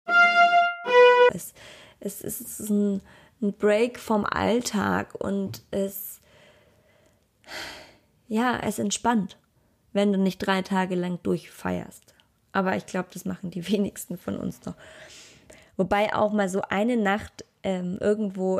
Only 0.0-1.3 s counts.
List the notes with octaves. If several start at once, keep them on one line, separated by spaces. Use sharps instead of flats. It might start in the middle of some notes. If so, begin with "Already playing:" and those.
F5
B4